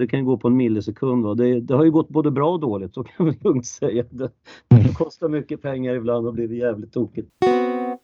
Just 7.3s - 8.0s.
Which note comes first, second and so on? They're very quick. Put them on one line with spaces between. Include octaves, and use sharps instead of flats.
F#4 B3 C4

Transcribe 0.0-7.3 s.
Det kan gå på en millisekund. Det, det, har ju gått både bra och dåligt, så kan man lugnt säga. Det, det kostar mycket pengar ibland och blir jävligt tokigt.